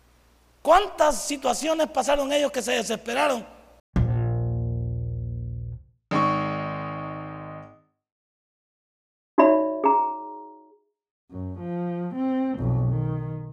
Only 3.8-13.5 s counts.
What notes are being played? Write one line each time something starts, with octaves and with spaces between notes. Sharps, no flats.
A#1 D#2
G#1 G#3 D#4 C#6
D#4 F#4 C#5 D5 E5 B5
G#4 A#5
F#2
F3
C4
B1 F2
D#3